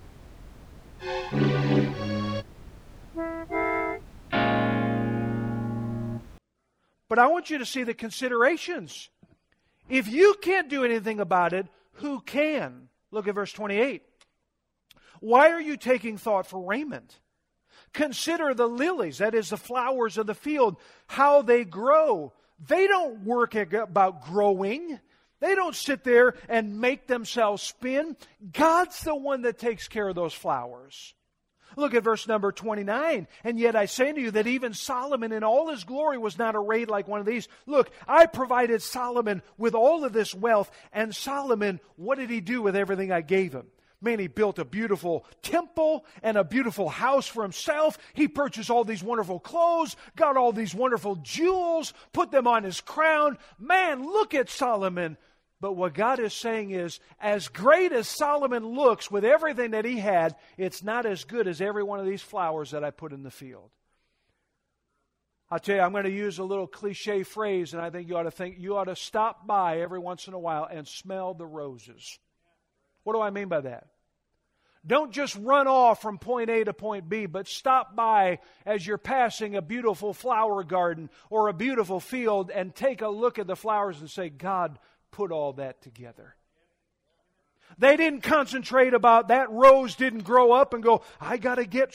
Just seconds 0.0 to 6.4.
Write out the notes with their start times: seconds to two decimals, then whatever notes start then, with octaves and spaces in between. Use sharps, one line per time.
0.98 F#4 C5 G#5 A5
1.30 C#3 G#3 D4 F#4 G4 B4
1.91 G#2 C#5 C#6
3.15 E4
3.50 E4 G4 A4 F5
4.33 A#2 G#3 C#4 D#4 F4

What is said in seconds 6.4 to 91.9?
But I want you to see the considerations. If you can't do anything about it, who can? Look at verse 28. Why are you taking thought for raiment? Consider the lilies, that is, the flowers of the field, how they grow. They don't work about growing. They don't sit there and make themselves spin. God's the one that takes care of those flowers. Look at verse number 29. And yet I say to you that even Solomon in all his glory was not arrayed like one of these. Look, I provided Solomon with all of this wealth. And Solomon, what did he do with everything I gave him? Man, he built a beautiful temple and a beautiful house for himself. He purchased all these wonderful clothes, got all these wonderful jewels, put them on his crown. Man, look at Solomon but what God is saying is, as great as Solomon looks with everything that he had, it's not as good as every one of these flowers that I put in the field. I'll tell you, I'm going to use a little cliche phrase, and I think you ought to think you ought to stop by every once in a while and smell the roses. What do I mean by that? Don't just run off from point A to point B, but stop by as you're passing a beautiful flower garden or a beautiful field and take a look at the flowers and say, God, put all that together. They didn't concentrate about that rose didn't grow up and go, I got to get